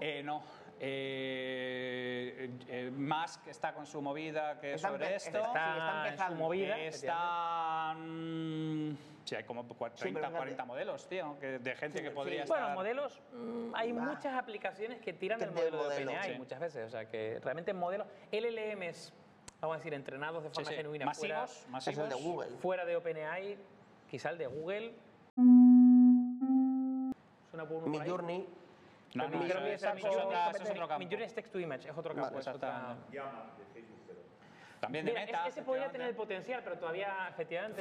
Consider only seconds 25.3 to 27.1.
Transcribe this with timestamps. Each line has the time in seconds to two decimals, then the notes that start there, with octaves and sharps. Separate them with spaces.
25.37 B3
26.41 C4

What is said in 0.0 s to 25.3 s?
eh, no. Eh, eh, Musk está con su movida que es Está sobre esto. está- sí, está empezando. movida. Están. Sí, hay como cua- 30, fíjate. 40 modelos, tío, que- de gente Sí, que sí. podría Bueno, estar. modelos, mm, hay Ah. muchas aplicaciones que tiran del de modelo de modelo, OpenAI sí. muchas veces. O sea, que realmente modelos, LLMs, vamos a decir, entrenados de forma sí. genuina Masivos, fuera, masivos. Es el de Google. fuera de OpenAI, quizá el de Google,